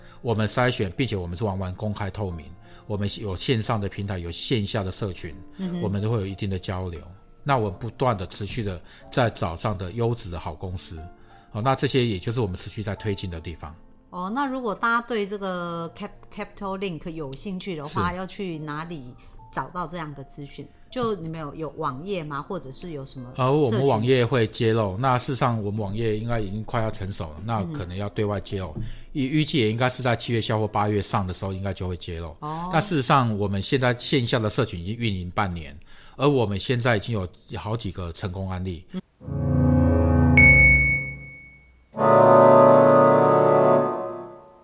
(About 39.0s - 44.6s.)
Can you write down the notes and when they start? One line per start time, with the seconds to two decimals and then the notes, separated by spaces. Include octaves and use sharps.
39.22 E2 G#2 C#3
40.37 B1 C#7
41.95 A#2 D3 F#3 G#3 A3 B3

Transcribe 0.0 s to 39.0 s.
我们筛选，并且我们是完完公开透明，我们有线上的平台，有线下的社群，嗯、我们都会有一定的交流。那我们不断的持续的在找上的优质的好公司，好，那这些也就是我们持续在推进的地方。哦，那如果大家对这个 Cap Capital Link 有兴趣的话，要去哪里 找到这样的资讯？就你们有有网页吗？或者是有什么？呃，我们网页会揭露。那事实上，我们网页应该已经快要成熟了，那可能要对外揭露。预预计也应该是在七月下或八月上的时候，应该就会揭露。哦，但事实上，我们现在线下的社群已经运营半年，而我们现在已经有好几个成功案例，